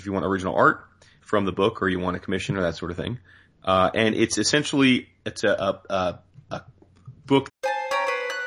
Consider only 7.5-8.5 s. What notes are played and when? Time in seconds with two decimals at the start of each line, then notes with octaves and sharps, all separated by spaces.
7.63 C5 G#5 A5
7.91 C#4 G5 A#5
8.07 B4 C5
8.30 F#6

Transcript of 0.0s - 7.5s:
if you want original art from the book or you want a commission or that sort of thing. Uh, and it's essentially it's a, a, a, book